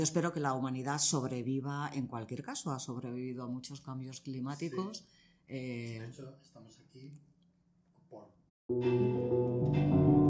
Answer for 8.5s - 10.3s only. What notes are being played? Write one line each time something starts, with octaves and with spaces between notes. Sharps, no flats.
B2
B2
G#3
B3
B2
B2
G1
G1
F#2
D3